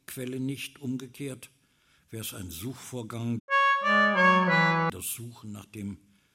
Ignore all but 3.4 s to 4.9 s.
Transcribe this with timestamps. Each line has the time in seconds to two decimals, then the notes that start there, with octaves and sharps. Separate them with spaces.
3.50 C#5
3.83 G#3 D5
4.16 F#3 C#5
4.48 E3 B4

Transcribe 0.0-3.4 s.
Quelle nicht umgekehrt, wäre es ein Suchvorgang,